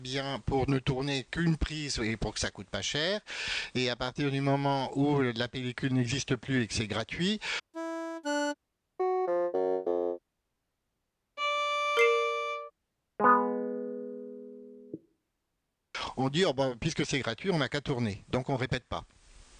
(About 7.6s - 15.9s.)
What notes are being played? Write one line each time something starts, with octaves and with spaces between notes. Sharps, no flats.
E4
D4 F#6
F#4
F3
F#2
F2
D5
A#4 C7 E7
G#3 B3